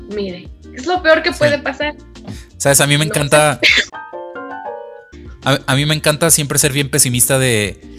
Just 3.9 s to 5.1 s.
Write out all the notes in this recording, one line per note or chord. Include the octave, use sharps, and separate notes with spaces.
A5 A#5 D#6 G6
F4 C5 D5 A5
C#4 B4 F#5 C6 F6
F#5 G5 A5 F#6
A#4 B4 C#5 D5 G#5 A#5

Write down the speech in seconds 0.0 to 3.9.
mire, es lo peor que puede pasar. Sabes, a mí me encanta,